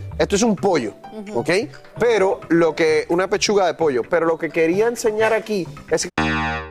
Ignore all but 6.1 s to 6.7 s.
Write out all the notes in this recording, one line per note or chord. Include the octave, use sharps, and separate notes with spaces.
D#2